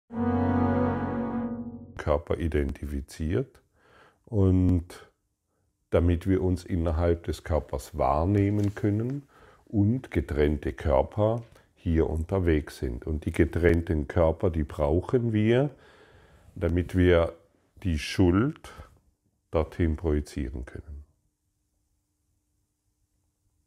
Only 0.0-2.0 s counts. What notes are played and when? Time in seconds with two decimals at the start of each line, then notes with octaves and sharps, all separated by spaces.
0.13 F#1 F#2 A2 A#3 B3 C#4